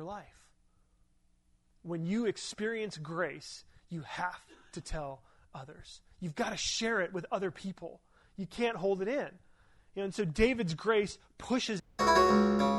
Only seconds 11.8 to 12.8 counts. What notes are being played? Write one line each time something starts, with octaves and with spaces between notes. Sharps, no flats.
C#2 F#4
E4
F#3 F#4
C#2
C#3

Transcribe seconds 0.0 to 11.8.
life. When you experience grace, you have to tell others. You've got to share it with other people. You can't hold it in. You know, and so David's grace pushes